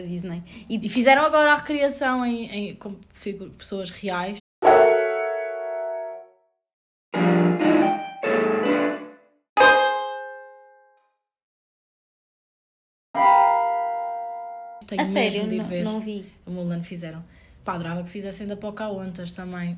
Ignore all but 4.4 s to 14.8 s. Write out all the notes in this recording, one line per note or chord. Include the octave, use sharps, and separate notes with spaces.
F#4 A4 A#4 C#5 E5 F#5
F3 G3 D4 G#4 A#4
E3 G#3 C4 D4 D#4 F4
G5
G#2 F#3 G#4 A4 C#5
A3 D4 B4
G#4 C5
A#4 F5 G5 B5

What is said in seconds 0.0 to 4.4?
Disney. E, e fizeram agora a recriação em, em, com pessoas reais.